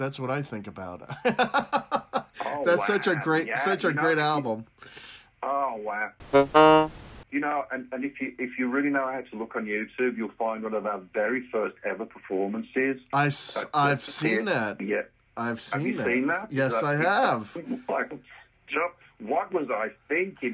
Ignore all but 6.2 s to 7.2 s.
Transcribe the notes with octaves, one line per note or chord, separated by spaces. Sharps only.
C#3
D#3